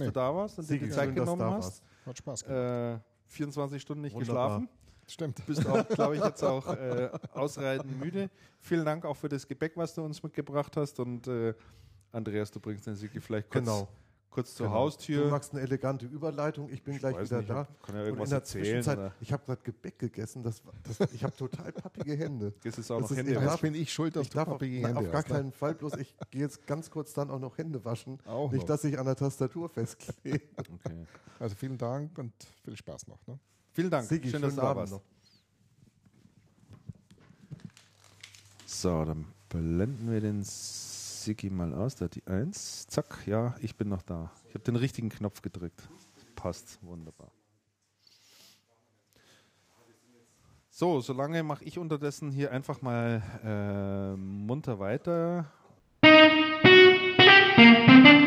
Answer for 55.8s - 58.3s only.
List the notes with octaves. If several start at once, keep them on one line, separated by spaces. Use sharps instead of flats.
D#4
F#4
F#4
G4
A#3
C4
D4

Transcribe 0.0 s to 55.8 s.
dass du da warst und dir die Zeit schön, genommen hast. warst. Hat Spaß gemacht. Äh, 24 Stunden nicht Wunderbar. geschlafen. Stimmt. Bist auch, glaube ich, jetzt auch äh, ausreitend müde. Vielen Dank auch für das Gebäck, was du uns mitgebracht hast. Und äh, Andreas, du bringst den Sigi vielleicht kurz, Genau. kurz zur Genau. Haustür. Du machst eine elegante Überleitung, ich bin gleich weiß wieder nicht, da. kann ja Und irgendwas in der erzählen, Zwischenzeit, oder? ich habe gerade Gebäck gegessen, das, das, ich habe total pappige Hände. Gehst jetzt auch Das noch ist- Hände ich darf- bin ich schuld, dass Ich du darf auf, pappige nein, Hände auf gar hast, ne? keinen Fall, bloß ich gehe jetzt ganz kurz dann auch noch Hände waschen. Auch Nicht, noch. dass ich an der Tastatur festklebe. Okay. Also vielen Dank und viel Spaß noch. Ne? Vielen Dank. Sigi, schön, dass du da warst. noch. So, dann blenden wir den Sigi mal aus. Da hat die 1. Zack, ja, ich bin noch da. Ich habe den richtigen Knopf gedrückt. Passt, wunderbar. So, solange mache ich unterdessen hier einfach mal äh, munter weiter.